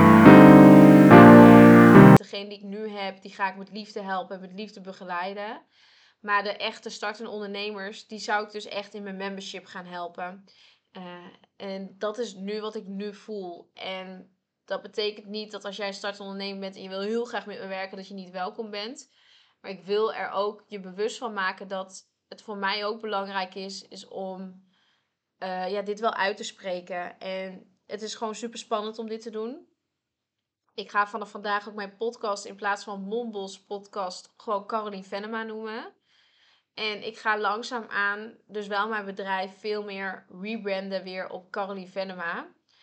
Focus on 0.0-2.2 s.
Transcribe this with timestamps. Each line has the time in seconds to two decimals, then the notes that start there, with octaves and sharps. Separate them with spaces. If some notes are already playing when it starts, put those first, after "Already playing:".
Already playing: G2 E3 A3
0.25 D3 G3 C4 D#4
1.11 A#2 F3 A#3 D4 G4
1.95 C3 D#3 G3